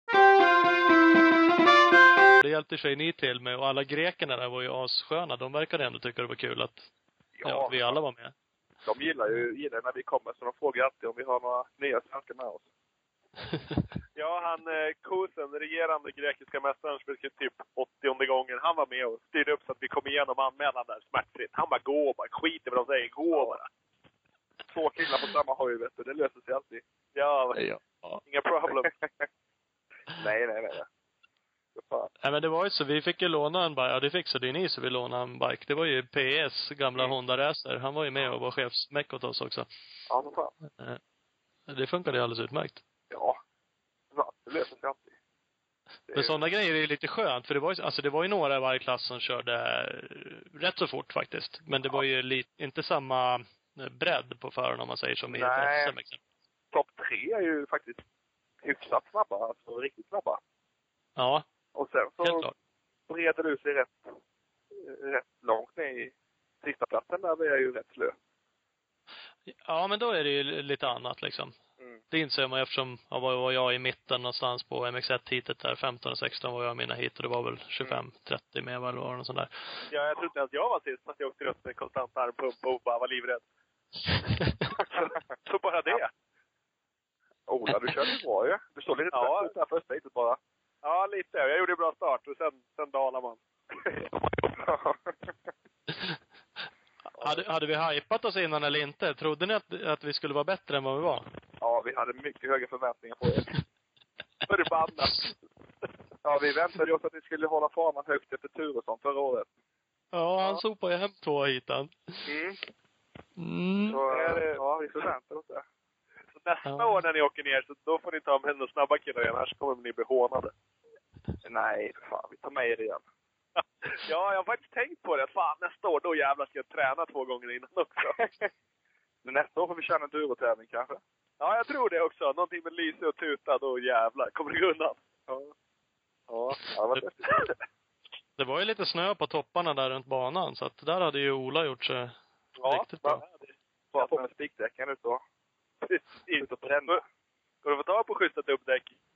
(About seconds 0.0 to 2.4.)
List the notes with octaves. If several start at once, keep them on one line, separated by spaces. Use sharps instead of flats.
A#4
G4 C5
F4 C5
F4 C5
E4
E4
E4
F4
E4
F4 D5
F4 C5
G4 C5